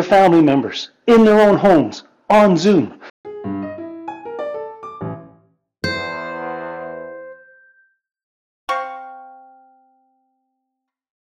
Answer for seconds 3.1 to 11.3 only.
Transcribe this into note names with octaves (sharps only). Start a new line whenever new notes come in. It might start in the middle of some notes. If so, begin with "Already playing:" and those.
G#4
G2
D#5
E4
G#5
A#4
D5
A4
D6
A1
E2 C5 G6
C4 F5 C#6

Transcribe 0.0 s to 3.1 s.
family members in their own homes on Zoom